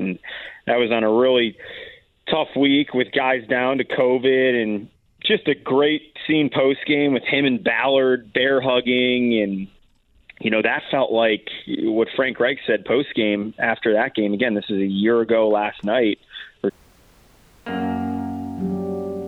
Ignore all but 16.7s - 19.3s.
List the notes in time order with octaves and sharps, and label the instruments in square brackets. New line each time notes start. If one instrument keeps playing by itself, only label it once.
[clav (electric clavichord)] F#2 A#3
[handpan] F#3 G3 G4